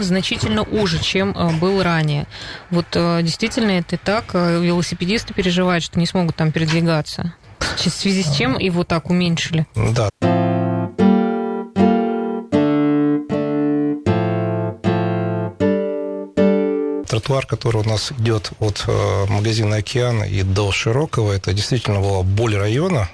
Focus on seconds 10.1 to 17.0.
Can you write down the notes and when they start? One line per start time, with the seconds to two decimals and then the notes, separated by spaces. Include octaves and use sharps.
10.22 A2 F3 C4
10.98 G3 A#3 F4 A4
11.76 G3 A#3 F4 A4
12.52 D3 A3 D4
13.30 D3 A3 D4
14.06 A2 F3 A3
14.84 A2 F3 A3
15.60 G3 D4 A4
16.37 G3 D4 A4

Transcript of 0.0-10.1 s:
значительно уже, чем был ранее. Вот действительно это так. Велосипедисты переживают, что не смогут там передвигаться. В связи с чем его так уменьшили? Да,